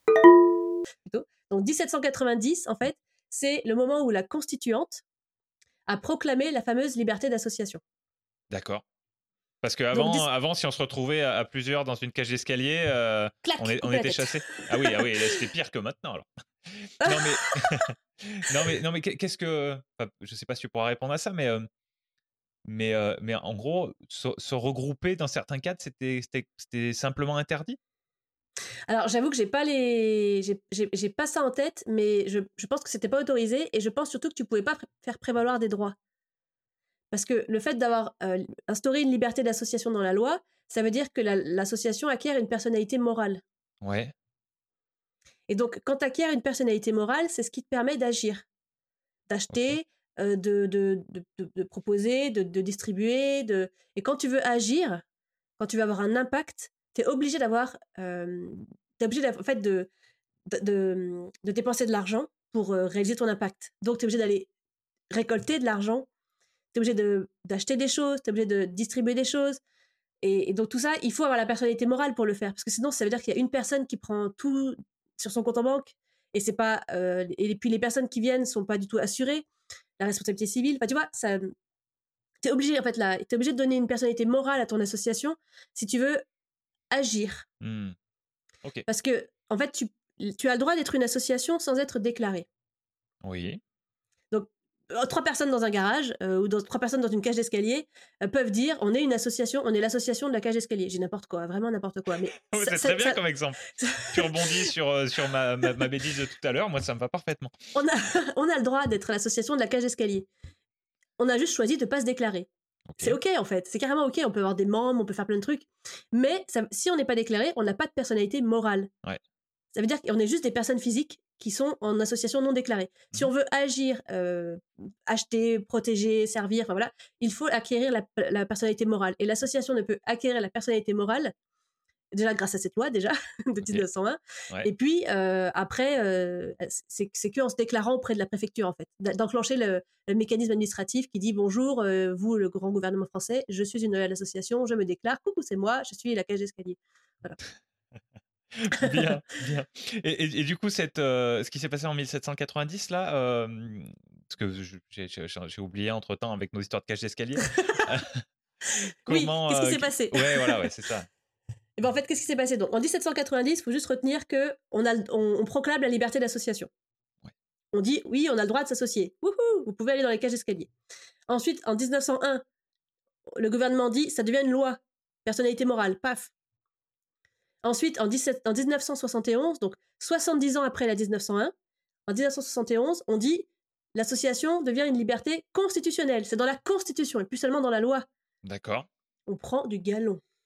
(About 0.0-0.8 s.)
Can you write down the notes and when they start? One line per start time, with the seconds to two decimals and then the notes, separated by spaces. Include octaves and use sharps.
0.08 A4
0.16 E5
0.24 F4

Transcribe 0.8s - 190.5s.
plutôt. Donc, 1790, en fait, c'est le moment où la constituante a proclamé la fameuse liberté d'association. D'accord. Parce qu'avant, avant, si on se retrouvait à, plusieurs dans une cage d'escalier, on, on était chassés. Ah oui, ah oui, c'était pire que maintenant alors. non mais non, mais, non, mais qu'est-ce que. je sais pas si tu pourras répondre à ça, mais. mais, mais en gros, se, regrouper dans certains cadres, c'était simplement interdit? Alors, j'avoue que j'ai pas les, j'ai pas ça en tête, mais je, je pense que c'était pas autorisé et je pense surtout que tu pouvais pas faire prévaloir des droits. Parce que le fait d'avoir instauré une liberté d'association dans la loi, ça veut dire que l'association acquiert une personnalité morale. Ouais. Et donc, quand tu acquiers une personnalité morale, c'est ce qui te permet d'agir, d'acheter, de, de, de, proposer, de, distribuer. De... Et quand tu veux agir, quand tu veux avoir un impact, tu es obligé d'avoir. Euh, tu es obligé en fait, de, de, dépenser de l'argent pour réaliser ton impact. Donc, tu es obligé d'aller récolter de l'argent, tu es obligé d'acheter des choses, tu es obligé de distribuer des choses. Et, donc tout ça, il faut avoir la personnalité morale pour le faire, parce que sinon, ça veut dire qu'il y a une personne qui prend tout sur son compte en banque, et c'est pas, euh, et puis les personnes qui viennent sont pas du tout assurées, la responsabilité civile. Enfin, tu vois, ça, t'es obligé en fait là, t'es obligé de donner une personnalité morale à ton association si tu veux agir. Mmh. Parce que en fait, tu, tu as le droit d'être une association sans être déclaré. Oui. Euh, trois personnes dans un garage euh, ou trois personnes dans une cage d'escalier euh, peuvent dire on est une association, on est l'association de la cage d'escalier. J'ai n'importe quoi, vraiment n'importe quoi. Mais c'est très bien comme exemple. tu rebondis sur, sur ma, ma, bêtise de tout à l'heure, moi ça me va parfaitement. On a, on a le droit d'être l'association de la cage d'escalier. On a juste choisi de ne pas se déclarer. C'est ok en fait, c'est carrément ok, on peut avoir des membres, on peut faire plein de trucs. Mais si on n'est pas déclaré, on n'a pas de personnalité morale. Ouais. Ça veut dire qu'on est juste des personnes physiques qui sont en association non déclarée. Si mmh. on veut agir, euh, acheter, protéger, servir, enfin voilà, il faut acquérir la, personnalité morale. Et l'association ne peut acquérir la personnalité morale déjà grâce à cette loi déjà de 1901 et puis euh, après euh, c'est que en se déclarant auprès de la préfecture en fait d'enclencher le, mécanisme administratif qui dit bonjour vous le grand gouvernement français je suis une nouvelle association je me déclare coucou c'est moi je suis la cage d'escalier voilà bien, bien. Et, du coup, cette, euh, ce qui s'est passé en 1790, là, euh, parce que j'ai oublié entre temps avec nos histoires de cage d'escalier. Comment, oui, qu'est-ce qui euh, s'est passé? Ouais, voilà, ouais, c'est ça. Et ben en fait, qu'est-ce qui s'est passé? Donc, en 1790, il faut juste retenir que on, a, on, proclame la liberté d'association. On dit oui, on a le droit de s'associer. Vous pouvez aller dans les cages d'escalier. Ensuite, en 1901, le gouvernement dit ça devient une loi, personnalité morale, paf. Ensuite, en, 17, en 1971, donc 70 ans après la 1901, en 1971, on dit l'association devient une liberté constitutionnelle. C'est dans la Constitution et plus seulement dans la loi. D'accord. On prend du galon.